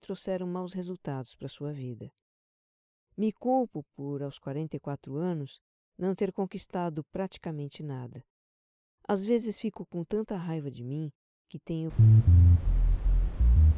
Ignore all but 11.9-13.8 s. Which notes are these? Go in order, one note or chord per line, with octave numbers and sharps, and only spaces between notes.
A2
F2
E1
F1
A#1
D#2